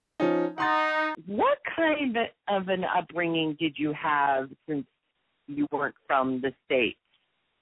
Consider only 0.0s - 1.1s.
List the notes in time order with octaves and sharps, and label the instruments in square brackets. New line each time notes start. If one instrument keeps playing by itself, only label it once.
[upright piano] F3 C#4 D#4
[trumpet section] D#4 [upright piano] F#5 C6 A6